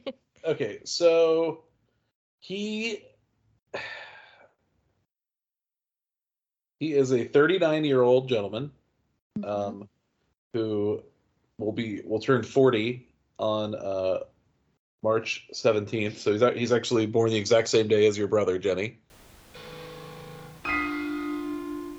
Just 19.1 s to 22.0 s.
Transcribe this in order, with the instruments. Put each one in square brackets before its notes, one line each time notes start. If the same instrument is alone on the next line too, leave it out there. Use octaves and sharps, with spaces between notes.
[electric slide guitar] D#3 A4 B4
[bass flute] D4 [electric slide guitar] F4 F#5 [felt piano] D#6 F6 B6 [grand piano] C7 D#7